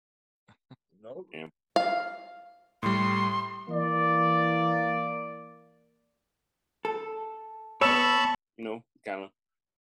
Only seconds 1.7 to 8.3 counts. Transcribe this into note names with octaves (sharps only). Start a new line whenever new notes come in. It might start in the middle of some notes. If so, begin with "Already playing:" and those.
F5
A2 G3 C6
E3 A#3 D5
A4
B3 C#5 A5 B5 C#6 E6 E7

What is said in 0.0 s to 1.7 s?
No, and